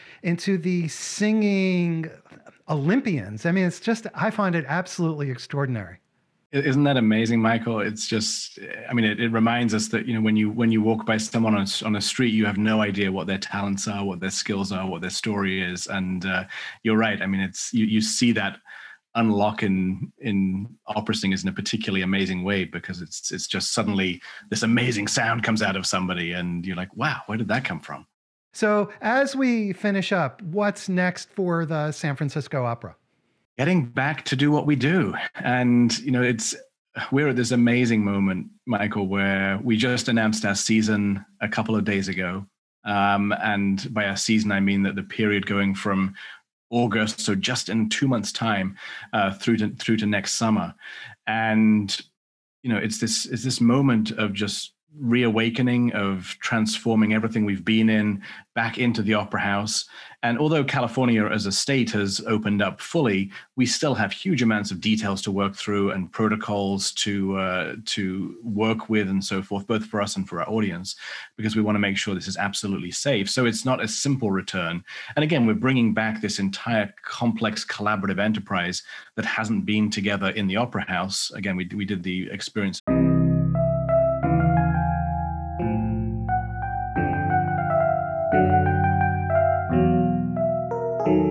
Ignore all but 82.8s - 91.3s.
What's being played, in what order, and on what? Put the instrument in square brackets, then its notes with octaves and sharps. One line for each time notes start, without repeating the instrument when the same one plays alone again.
[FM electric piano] C2 C3 E3 D#5
E5
E5
D#2 C#3 E3 F5
F5
G#5
G5
B1 A2 F3
F#5
G5
G1 F2 D3 F3 G5
G5
F#5
F#5
F5
E5
F5
F#2 D3 F#3 F#5
F#5
G5
G5
G5
E5
F5
E2 B2 F#3
E5
A#4
G#4
D#3 F#3 A4